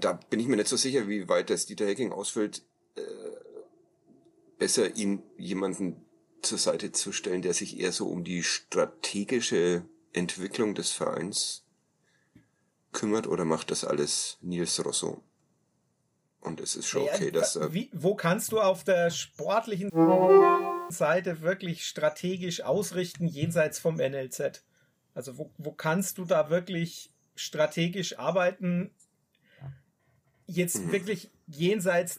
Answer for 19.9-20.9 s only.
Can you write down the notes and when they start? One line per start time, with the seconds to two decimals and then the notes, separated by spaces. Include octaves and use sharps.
19.94 E3
20.05 F#3
20.16 F#3
20.28 G4
20.39 F4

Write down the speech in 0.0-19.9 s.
da bin ich mir nicht so sicher, wie weit das Dieter Hacking ausfüllt, äh, besser ihn jemanden zur Seite zu stellen, der sich eher so um die strategische Entwicklung des Vereins kümmert oder macht das alles Nils Rosso? Und es ist schon okay, dass er. Wie, wo kannst du auf der sportlichen